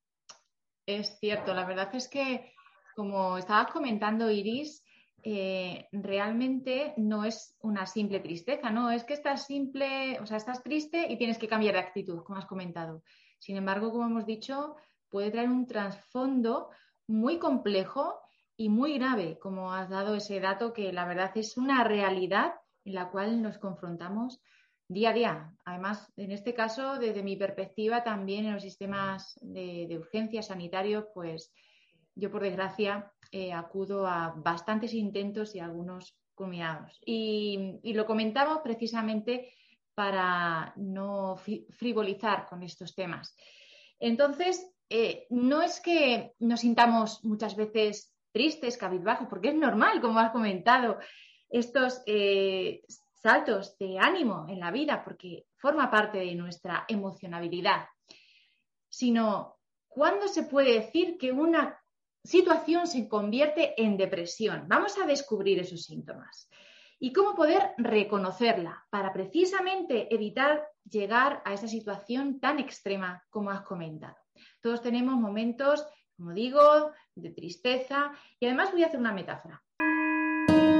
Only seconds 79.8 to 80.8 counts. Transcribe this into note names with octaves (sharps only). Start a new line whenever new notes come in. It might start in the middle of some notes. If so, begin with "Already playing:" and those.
Already playing: D#4 B5 D6 G#6 B6 D#7
D#4